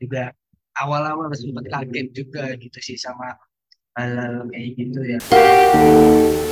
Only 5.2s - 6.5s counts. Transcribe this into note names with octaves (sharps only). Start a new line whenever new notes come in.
F#4 G4 A#4 F5
D#2 A4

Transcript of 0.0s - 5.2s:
Juga awal-awal sempat kaget juga gitu sih sama hal-hal kayak gitu ya.